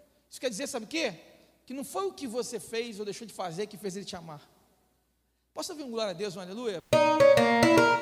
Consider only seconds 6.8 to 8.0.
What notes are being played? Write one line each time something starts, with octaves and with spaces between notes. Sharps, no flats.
D#4
C#4
A#3
E4
A#4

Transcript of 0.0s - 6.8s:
Isso quer dizer, sabe o quê? Que não foi o que você fez ou deixou de fazer que fez ele te amar. Posso ouvir um glória a Deus, um aleluia?